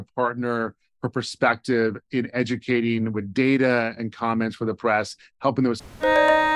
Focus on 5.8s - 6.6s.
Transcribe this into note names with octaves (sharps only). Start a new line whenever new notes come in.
D#4 C5
D5
D#5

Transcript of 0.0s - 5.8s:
partner for perspective in educating with data and comments for the press, helping those